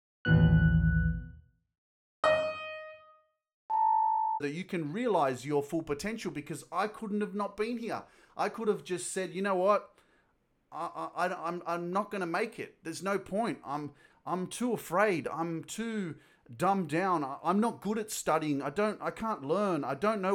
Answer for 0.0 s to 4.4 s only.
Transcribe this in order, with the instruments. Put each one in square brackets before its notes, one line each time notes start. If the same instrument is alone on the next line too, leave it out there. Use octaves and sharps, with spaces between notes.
[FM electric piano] A1 D#2 B2 E3 B3 F#6
[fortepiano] D#5
[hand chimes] A5 A#5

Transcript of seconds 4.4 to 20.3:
that you can realize your full potential because I couldn't have not been here. I could have just said, you know what, I, I, I'm, I'm not going to make it. There's no point. I'm, I'm too afraid. I'm too dumbed down. I, I'm not good at studying. I don't, I can't learn. I don't know